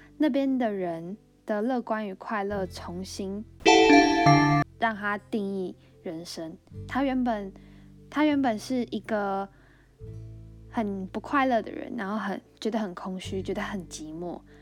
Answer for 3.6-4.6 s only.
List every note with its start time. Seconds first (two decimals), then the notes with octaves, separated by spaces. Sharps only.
3.66 E4 G4 A4 F5 F#5 A5
3.90 D4 F5
4.26 D3 F5 A6 C7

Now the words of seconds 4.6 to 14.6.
让他定义人生。他原本他原本是一个很不快乐的人，然后很觉得很空虚，觉得很寂寞，